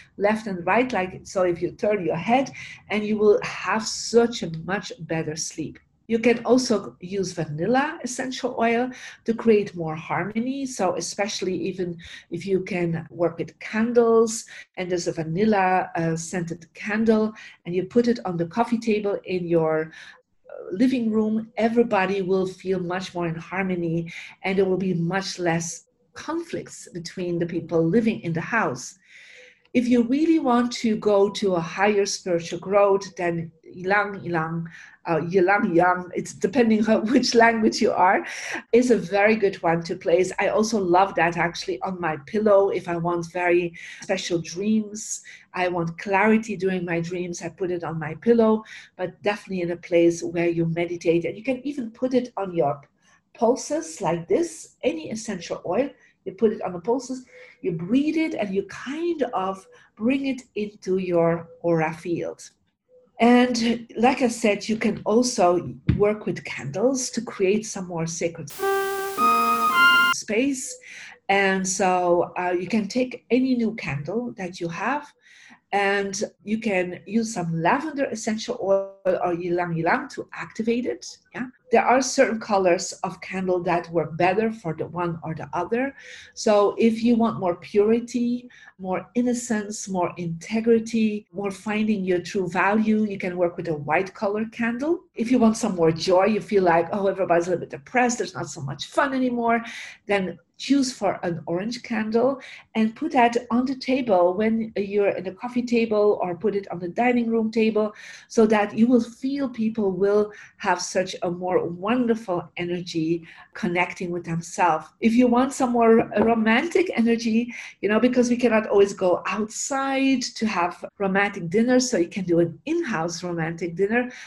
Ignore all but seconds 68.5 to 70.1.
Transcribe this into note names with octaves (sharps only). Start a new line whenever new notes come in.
G4
A#3 D#6
C6 F6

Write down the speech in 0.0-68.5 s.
left and right, like so if you turn your head, and you will have such a much better sleep. You can also use vanilla essential oil to create more harmony. So, especially even if you can work with candles and there's a vanilla uh, scented candle and you put it on the coffee table in your uh, living room, everybody will feel much more in harmony and there will be much less conflicts between the people living in the house. If you really want to go to a higher spiritual growth, then Ilang Ilang, uh, Ylang Yang, it's depending on which language you are, is a very good one to place. I also love that actually on my pillow if I want very special dreams. I want clarity during my dreams. I put it on my pillow, but definitely in a place where you meditate. And you can even put it on your pulses like this, any essential oil. You put it on the pulses, you breathe it, and you kind of bring it into your aura field. And like I said, you can also work with candles to create some more sacred